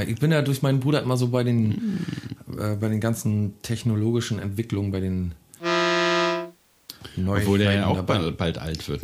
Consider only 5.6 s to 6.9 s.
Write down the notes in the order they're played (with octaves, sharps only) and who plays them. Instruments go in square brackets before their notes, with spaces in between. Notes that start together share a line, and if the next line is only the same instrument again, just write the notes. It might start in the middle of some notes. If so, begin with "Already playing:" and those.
[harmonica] F3 E4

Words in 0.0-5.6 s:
Ich bin ja durch meinen Bruder immer so bei den, äh, bei den ganzen technologischen Entwicklungen, bei den